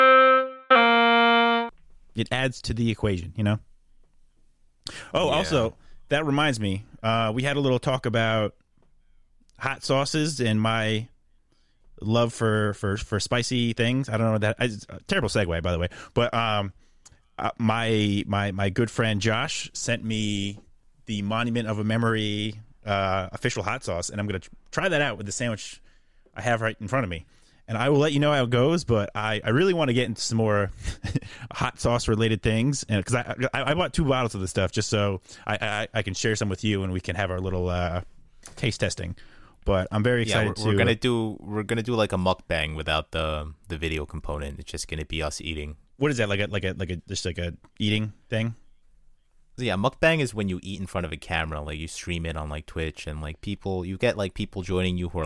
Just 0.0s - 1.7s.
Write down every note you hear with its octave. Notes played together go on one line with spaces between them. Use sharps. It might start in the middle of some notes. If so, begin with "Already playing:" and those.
Already playing: C4
C4
A#3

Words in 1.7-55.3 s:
it adds to the equation. You know. Oh, Yeah. also that reminds me, uh, we had a little talk about hot sauces and my love for for for spicy things. I don't know that it's a terrible segue, by the way. But um, uh, my my my good friend Josh sent me the Monument of a Memory uh, official hot sauce, and I'm gonna try that out with the sandwich I have right in front of me. And I will let you know how it goes. But I, I really want to get into some more hot sauce related things, and because I, I I bought two bottles of this stuff just so I, I I can share some with you, and we can have our little uh, taste testing. But I'm very Yeah, excited we're, we're gonna do we're gonna do like a mukbang without the the video component. It's just gonna be us eating. what is that like a like a like a just like a eating thing? So yeah, mukbang is when you eat in front of a camera, like you stream it on like Twitch, and like people, you get like people joining you who are